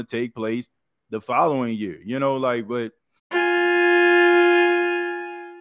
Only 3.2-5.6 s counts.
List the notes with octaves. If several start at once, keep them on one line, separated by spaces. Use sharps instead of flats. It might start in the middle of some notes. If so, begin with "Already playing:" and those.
F4 G#5